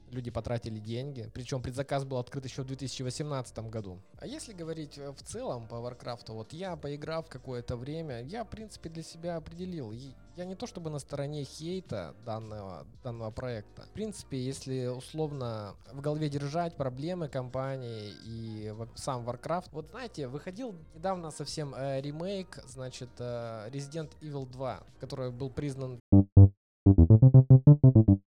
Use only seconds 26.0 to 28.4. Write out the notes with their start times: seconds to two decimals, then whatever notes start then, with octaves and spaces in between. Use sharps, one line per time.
26.12 G2
26.37 G2
26.86 G2
26.98 E2
27.10 A2
27.22 C3
27.34 C3
27.50 C3
27.67 D3
27.84 C3
27.95 A2
28.08 G2